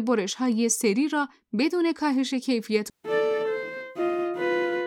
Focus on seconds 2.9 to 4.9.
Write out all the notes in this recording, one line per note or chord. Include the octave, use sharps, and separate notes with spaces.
A4 D5
C5
F4 D#5
F4 B4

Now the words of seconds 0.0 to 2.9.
برش های سری را بدون کاهش کیفیت